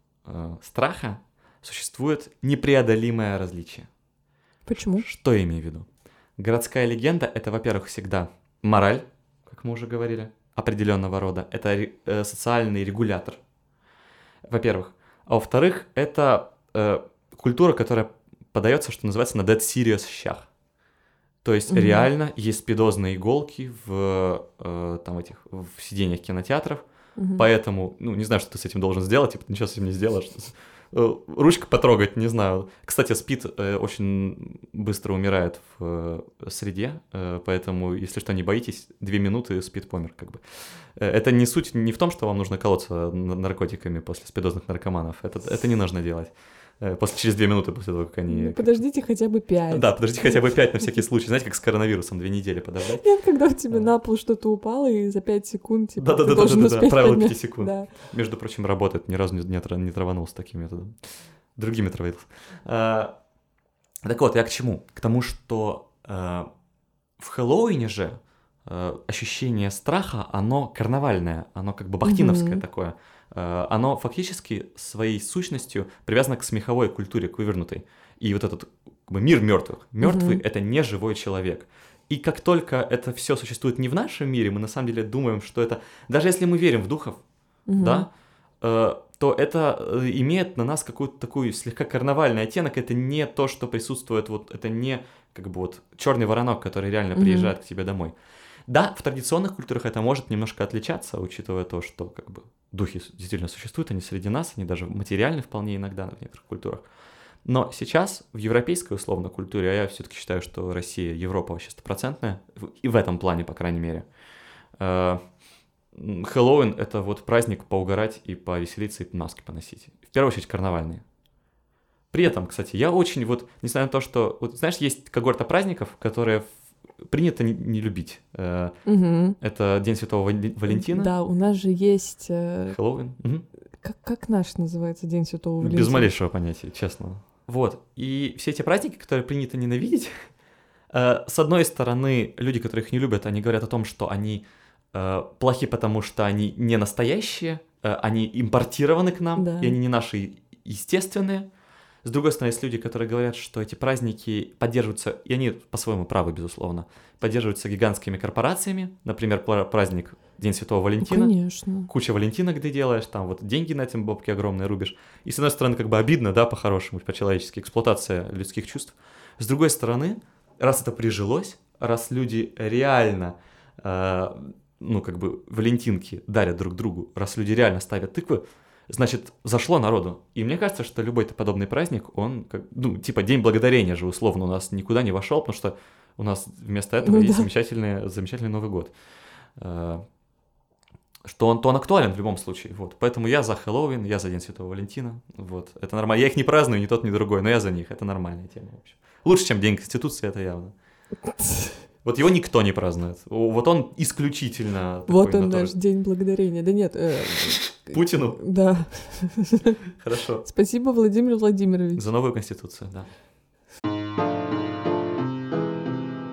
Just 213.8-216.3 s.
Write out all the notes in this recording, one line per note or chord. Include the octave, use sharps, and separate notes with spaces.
G#2
F3 A3 D4 F4
G#2
F3 A3 D4 F4
C3
E3 G#3
C3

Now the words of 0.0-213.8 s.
э, страха существует непреодолимое различие. Почему? Что я имею в виду? Городская легенда— это, во-первых, всегда мораль, как мы уже говорили, определенного рода. Это э, социальный регулятор, во-первых. А во-вторых, это э, культура, которая подается, что называется, на dead serious щах. То есть mm-hmm. реально есть спидозные иголки в э, там этих в сиденьях кинотеатров, mm-hmm. поэтому ну не знаю, что ты с этим должен сделать, типа ты ничего с этим не сделаешь. Э, ручка потрогать, не знаю. Кстати, спид э, очень быстро умирает в э, среде, поэтому, если что, не боитесь, две минуты спид помер, как бы. Это не суть не в том, что вам нужно колоться наркотиками после спидозных наркоманов. Это, это не нужно делать. Э, после, через две минуты после того, как они... Ну, подождите хотя бы пять. Да, подождите хотя бы пять на всякий случай. Знаете, как с коронавирусом, две недели подождать. Нет, когда у тебя на пол что-то упало, и за пять секунд типа, да, да, да, да, да, да, правило пяти секунд. Да. Между прочим, работает, ни разу не, не, не траванулся таким методом. Другими траванулся. А, так вот, я к чему? К тому, что а, в Хэллоуине же а, ощущение страха, оно карнавальное, оно как бы бахтиновское mm-hmm. такое. Э, оно фактически своей сущностью привязано к смеховой культуре, к вывернутой. И вот этот как бы, мир мертвых. Мертвый mm-hmm. это не живой человек. И как только это все существует не в нашем мире, мы на самом деле думаем, что это, даже если мы верим в духов, mm-hmm. да, э, то это э, имеет на нас какую-то такую слегка карнавальный оттенок. Это не то, что присутствует, вот это не как бы вот черный воронок, который реально mm-hmm. приезжает к тебе домой. Да, в традиционных культурах это может немножко отличаться, учитывая то, что как бы духи действительно существуют, они среди нас, они даже материальны вполне иногда в некоторых культурах. Но сейчас в европейской условно культуре, а я все-таки считаю, что Россия, Европа вообще стопроцентная, и в этом плане, по крайней мере, э, Хэллоуин— это вот праздник поугарать и повеселиться, и маски поносить. В первую очередь карнавальные. При этом, кстати, я очень вот, несмотря на то, что, вот знаешь, есть когорта праздников, которые принято не, любить. Угу. Это День Святого Валентина. Да, у нас же есть... Э, Хэллоуин. Угу. Как, как наш называется День Святого Валентина? Без малейшего понятия, честно. Вот. И все эти праздники, которые принято ненавидеть, э, с одной стороны, люди, которые их не любят, они говорят о том, что они плохи, потому что они не настоящие, они импортированы к нам, да. и они не наши естественные. С другой стороны, есть люди, которые говорят, что эти праздники поддерживаются, и они по-своему правы, безусловно, поддерживаются гигантскими корпорациями. Например, праздник День Святого Валентина. Ну, конечно. Куча Валентина, где делаешь, там вот деньги на этом бобке огромные рубишь. И с одной стороны, как бы обидно, да, по-хорошему, по-человечески, эксплуатация людских чувств. С другой стороны, раз это прижилось, раз люди реально, э, ну, как бы, валентинки дарят друг другу, раз люди реально ставят тыквы, значит, зашло народу. И мне кажется, что любой подобный праздник, он, как, ну, типа День Благодарения же, условно, у нас никуда не вошел, потому что у нас вместо этого ну, есть да. замечательный, замечательный Новый год. Э, что он, то он актуален в любом случае, вот. Поэтому я за Хэллоуин, я за День Святого Валентина, вот. Это нормально. Я их не праздную, ни тот, ни другой, но я за них, это нормальная тема, в общем. Лучше, чем День Конституции, это явно. Вот его никто не празднует. Вот он исключительно. Вот он наш День Благодарения. Да нет. Э, Путину? Да. Хорошо. Спасибо, Владимир Владимирович. За новую конституцию, да.